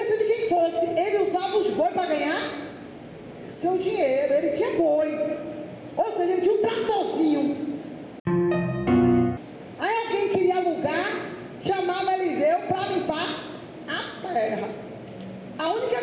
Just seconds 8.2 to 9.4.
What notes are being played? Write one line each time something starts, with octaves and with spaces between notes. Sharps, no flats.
F3
C2 D#5
B1 F#2 B3 F4 F#4